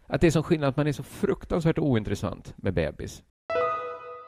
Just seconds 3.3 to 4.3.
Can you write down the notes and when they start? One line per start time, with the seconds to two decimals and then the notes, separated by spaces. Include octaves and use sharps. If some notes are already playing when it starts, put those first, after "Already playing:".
3.50 E5
3.55 B4
3.61 D#6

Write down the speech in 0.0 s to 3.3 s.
att det är som skillnad att man är så fruktansvärt ointressant med bebis.